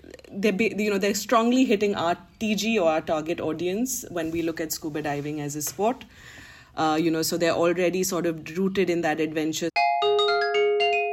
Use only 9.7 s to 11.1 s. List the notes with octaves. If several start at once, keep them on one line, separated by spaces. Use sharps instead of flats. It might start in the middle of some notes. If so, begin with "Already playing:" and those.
F5 G#5
G#4 D#6
D#6
F5 F6
G#6
G#4 C#7
F5 F7
D#7